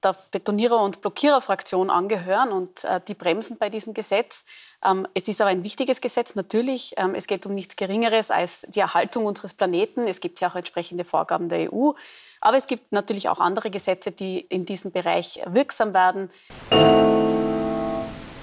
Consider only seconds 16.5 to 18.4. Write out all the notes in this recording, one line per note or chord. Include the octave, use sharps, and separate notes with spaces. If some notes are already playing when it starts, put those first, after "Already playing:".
D#3 A3 C4 E4 F#5 F7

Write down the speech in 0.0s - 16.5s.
der Betonierer- und Blockiererfraktion angehören und äh, die bremsen bei diesem Gesetz. Ähm, es ist aber ein wichtiges Gesetz, natürlich. Ähm, es geht um nichts Geringeres als die Erhaltung unseres Planeten. Es gibt ja auch entsprechende Vorgaben der EU. Aber es gibt natürlich auch andere Gesetze, die in diesem Bereich wirksam werden